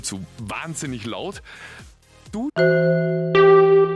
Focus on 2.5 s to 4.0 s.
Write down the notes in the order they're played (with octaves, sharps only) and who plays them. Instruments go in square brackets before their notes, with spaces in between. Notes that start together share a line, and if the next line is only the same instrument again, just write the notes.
[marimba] E3 F#4 C5
[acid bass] G4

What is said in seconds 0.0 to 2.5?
zu, wahnsinnig laut. Du